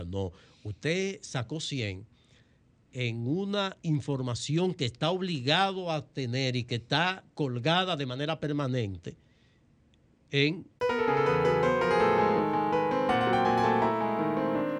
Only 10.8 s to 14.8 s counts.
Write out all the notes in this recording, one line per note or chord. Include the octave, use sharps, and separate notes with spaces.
B4
B3 A#4
A4
C#3 G#4
A4
E2 B4
F#3 B4
B3 C5
F3 A#4
G#4
A2 A4
G#3
D#3
G#3
D#3 B4
C4
A#2 F#5
F#5
F#3
G5
A#2 G#5
G#5
A3 A5
E4 A#5
G#3
D#3
C4
D4